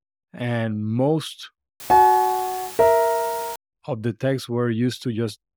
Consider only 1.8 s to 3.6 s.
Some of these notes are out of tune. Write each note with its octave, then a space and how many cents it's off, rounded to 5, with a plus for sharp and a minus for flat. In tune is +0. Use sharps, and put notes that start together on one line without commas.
F#4 +0 G#5 +45
A#4 +0 E5 +0